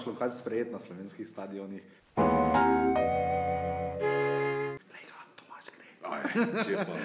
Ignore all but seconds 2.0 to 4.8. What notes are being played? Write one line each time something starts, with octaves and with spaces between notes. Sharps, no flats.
D#2 E3 G#3 B3 C#5 F5 F#5 C6
C4 E4 G4 G#5 A#5 F6
F2 C#3 B4 D5 D#5
C#3 F4 G#4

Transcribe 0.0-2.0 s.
Lukač sprejet na slovenskih stadionih?